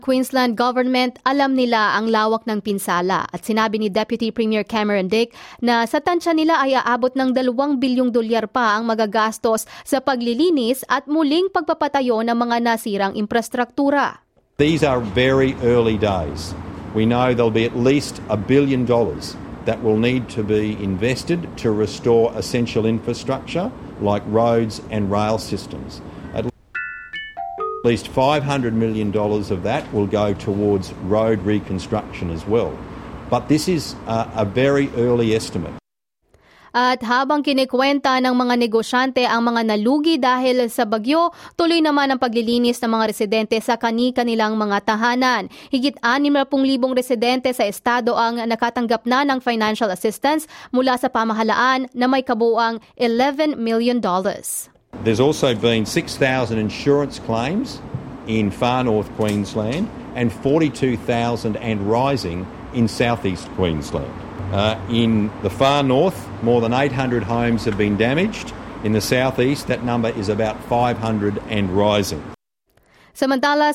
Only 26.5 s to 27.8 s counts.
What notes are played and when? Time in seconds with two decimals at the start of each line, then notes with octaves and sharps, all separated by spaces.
26.75 F6 F#6 A6 B6 E7
27.13 A6 C#7 F#7
27.37 F5 G5
27.58 G4 A4 D#6